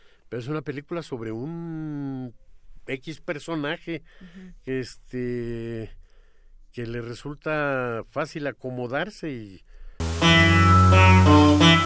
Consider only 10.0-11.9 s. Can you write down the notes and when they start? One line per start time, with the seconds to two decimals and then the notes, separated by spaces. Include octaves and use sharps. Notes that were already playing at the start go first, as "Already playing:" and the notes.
Already playing: E2
10.22 F#2 E3
10.92 F#3
11.26 D3
11.60 E3